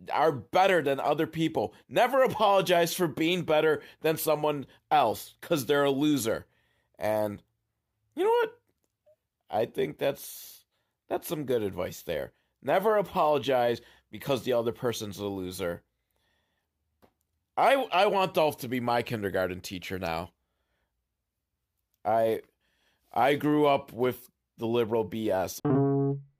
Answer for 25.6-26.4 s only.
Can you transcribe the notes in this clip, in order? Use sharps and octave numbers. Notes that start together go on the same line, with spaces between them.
D3
C3
C#3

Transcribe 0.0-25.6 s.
are better than other people, never apologize for being better than someone else because they're a loser. And you know what? I think that's that's some good advice there. Never apologize because the other person's a loser. I I want Dolph to be my kindergarten teacher now. I I grew up with the liberal BS